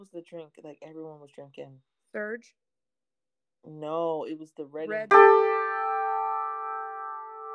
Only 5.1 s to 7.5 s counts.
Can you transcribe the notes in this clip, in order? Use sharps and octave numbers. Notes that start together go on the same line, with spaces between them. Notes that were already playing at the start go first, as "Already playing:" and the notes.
G4 A4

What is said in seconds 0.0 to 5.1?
was the drink like everyone was drinking? Surge. No, it was the red, Red